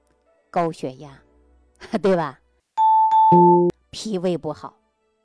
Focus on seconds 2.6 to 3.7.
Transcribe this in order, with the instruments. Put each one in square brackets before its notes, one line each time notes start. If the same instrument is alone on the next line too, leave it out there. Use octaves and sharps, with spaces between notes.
[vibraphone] A5
A5
[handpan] F3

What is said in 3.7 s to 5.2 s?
脾胃不好，